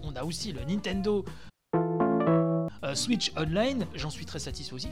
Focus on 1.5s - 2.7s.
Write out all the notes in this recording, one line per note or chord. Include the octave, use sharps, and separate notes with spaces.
E3 F4 A4
A3 C#4 F4
D5
E3 C#5 E5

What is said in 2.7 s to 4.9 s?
Switch Online. J'en suis très satisfait aussi.